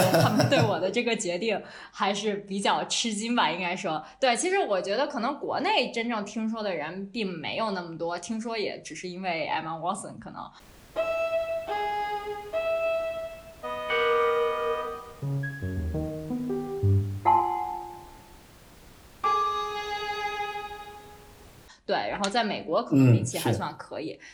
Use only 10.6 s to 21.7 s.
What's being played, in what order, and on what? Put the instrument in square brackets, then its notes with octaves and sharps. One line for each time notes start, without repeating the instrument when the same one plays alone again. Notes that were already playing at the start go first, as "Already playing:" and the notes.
[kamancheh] E5
G#4
E5
[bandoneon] B3 D#5
[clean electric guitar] G4 F#5 [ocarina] A#4
[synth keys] C#3
G#6
F#2
D#2
D#3
B3
G4
G2
[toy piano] F4 F#5 G#5 A5 C6
[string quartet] G#4 [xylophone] D6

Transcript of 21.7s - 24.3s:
对，然后在美国可能名气还算可以。